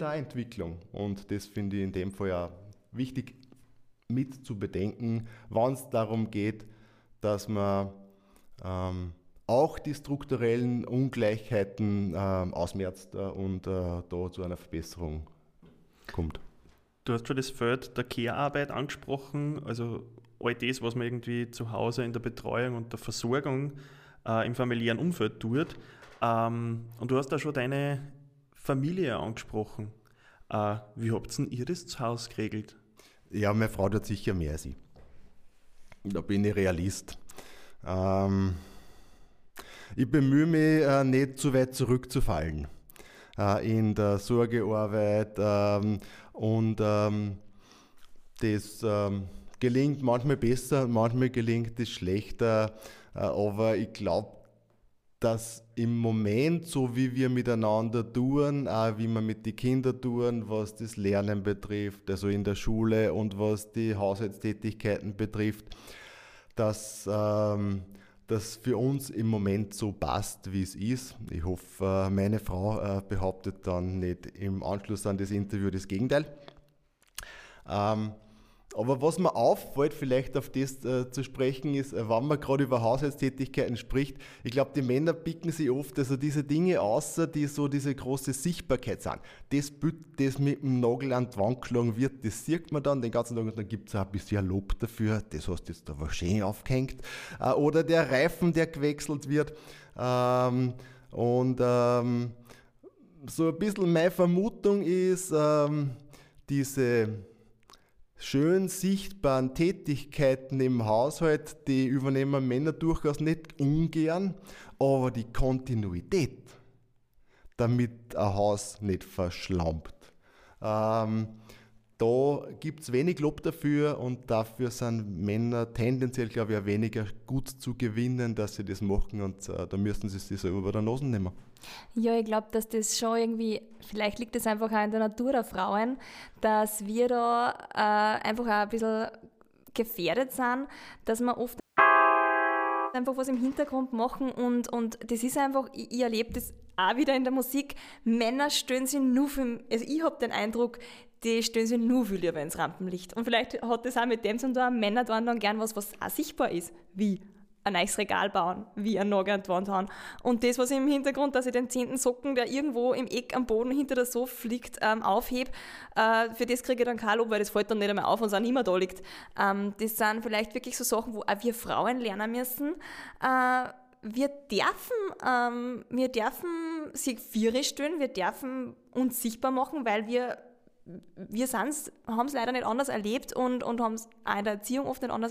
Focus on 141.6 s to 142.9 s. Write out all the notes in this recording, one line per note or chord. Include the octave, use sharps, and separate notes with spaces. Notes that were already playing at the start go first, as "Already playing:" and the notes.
E4 G4 G#4 C5 C#5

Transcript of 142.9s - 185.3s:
einfach was im Hintergrund machen und, und das ist einfach, ich, ich erlebe das auch wieder in der Musik, Männer stöhnen sich nur für, also ich habe den Eindruck, die stellen sich nur viel lieber ins Rampenlicht. Und vielleicht hat das auch mit dem zu tun, Männer tun dann gern was, was auch sichtbar ist, wie ein neues Regal bauen, wie ein Nagel an die. Und das, was ich im Hintergrund, dass ich den zehnten Socken, der irgendwo im Eck am Boden hinter der Sofa liegt, ähm, aufhebe, äh, für das kriege ich dann kein Lob, weil das fällt dann nicht einmal auf und es auch immer da liegt. Ähm, das sind vielleicht wirklich so Sachen, wo auch wir Frauen lernen müssen, äh, wir dürfen, ähm, wir dürfen sich vierisch stellen, wir dürfen uns sichtbar machen, weil wir wir haben es leider nicht anders erlebt und, und haben es auch in der Erziehung oft nicht anders